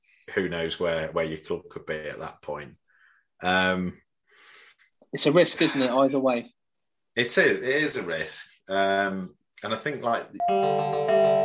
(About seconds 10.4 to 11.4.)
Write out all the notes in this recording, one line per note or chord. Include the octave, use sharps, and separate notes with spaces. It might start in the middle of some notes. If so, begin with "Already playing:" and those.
Already playing: F5
G3
D3
D3
D3
G3 E5
D3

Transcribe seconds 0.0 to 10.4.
who knows where where your club could be at that point. Um, it's a risk, isn't it? Either way, it is. It is a risk, um, and I think like